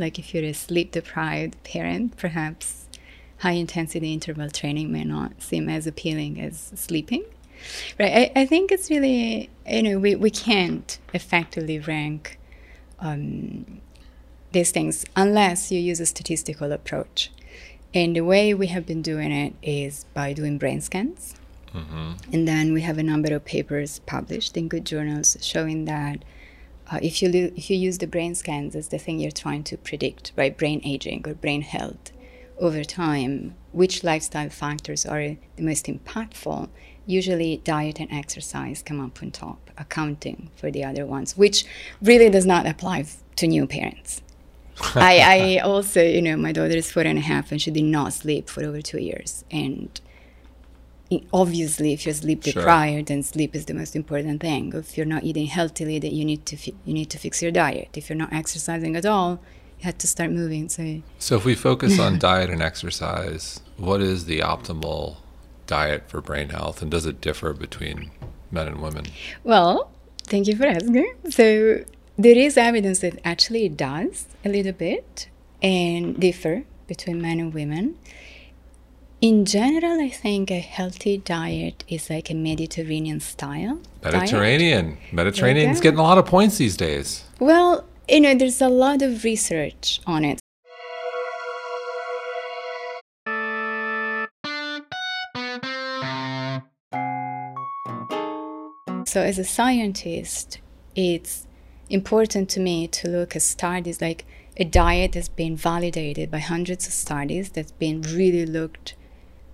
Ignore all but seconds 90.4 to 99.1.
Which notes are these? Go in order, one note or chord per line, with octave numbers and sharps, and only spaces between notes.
B4 E5 F5 C#6 F6
A3 A4 D5 E5 D#6
D4
F#5
B3
C4
C3
C3 F#5 G#5 C7
C#6
B1 A#2
D#4 G#4 A4
F#3 B3